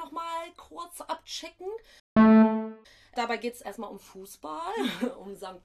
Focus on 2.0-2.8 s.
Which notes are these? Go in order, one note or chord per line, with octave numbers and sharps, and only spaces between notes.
A3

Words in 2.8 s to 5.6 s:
Dabei geht es erstmal um Fußball, um St.